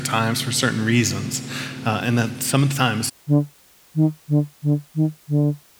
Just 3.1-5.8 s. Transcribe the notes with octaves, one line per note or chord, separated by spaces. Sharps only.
D3
D#3
D3
D3
D#3
D3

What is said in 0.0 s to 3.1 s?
times for certain reasons. Uh, and that sometimes